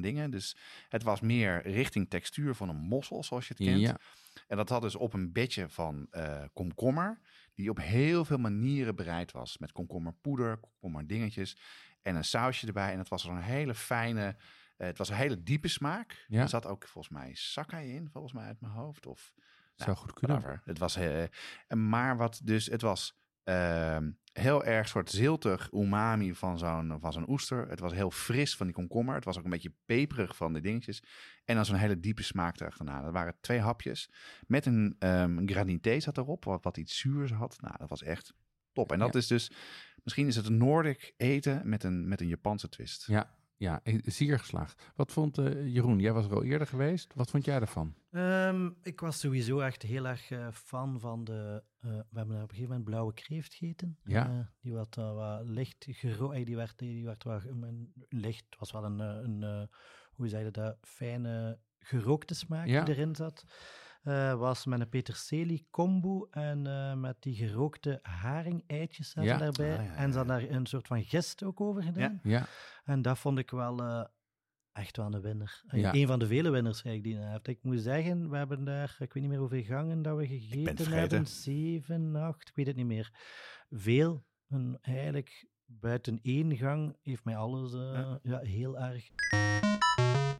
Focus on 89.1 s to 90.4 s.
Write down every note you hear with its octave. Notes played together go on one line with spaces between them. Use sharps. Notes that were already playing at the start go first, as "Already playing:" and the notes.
G#6 B6
G#2 A#6
G#3
B5 E6 A6
B2
C#3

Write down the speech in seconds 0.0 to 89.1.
dingen. Dus het was meer richting textuur van een mossel, zoals je het kent. Ja. En dat had dus op een bedje van komkommer, die op heel veel manieren bereid was. Met komkommerpoeder, komkommerdingetjes en een sausje erbij. En het was een hele fijne, eh, het was een hele diepe smaak. Ja. Er zat ook volgens mij sakai in, volgens mij uit mijn hoofd. Of, Zou goed kunnen. whatever. Het was, eh, maar wat dus, het was ehm, heel erg soort ziltig umami van zo'n, van zo'n oester. Het was heel fris van die komkommer. Het was ook een beetje peperig van de dingetjes. En dan zo'n hele diepe smaak erachterna. Dat waren twee hapjes. Met een ehm granité zat erop, wat, wat iets zuurs had. Nou, dat was echt top. En dat Ja. is dus, misschien is het een Noordic eten met een, met een Japanse twist. Ja, ja, zeer geslaagd. Wat vond eh, Jeroen? Jij was er al eerder geweest. Wat vond jij ervan? Ehm, ik was sowieso echt heel erg eh, fan van de... eh, we hebben daar op een gegeven moment blauwe kreeft gegeten. Ja. Die wat, eh, wat licht gerooid... Die werd, die werd een- licht, het was wel een... een hoe zei je dat? Fijne gerookte smaak Ja. die erin zat. Eh, was met een peterselie kombu en eh, met die gerookte haring-eitjes zaten Ja. daarbij. Ah, ja, ja, En ze hadden daar een soort van gist ook over gedaan. Ja, En dat vond ik wel eh, echt wel een winnaar. Ja. Een van de vele winnaars eigenlijk die hij heeft. Ik moet zeggen, we hebben daar, ik weet niet meer hoeveel gangen dat we gegeten hebben. Zeven, acht, ik weet het niet meer. Veel. En eigenlijk buiten één gang heeft mij alles eh, Ja. ja. heel, erg,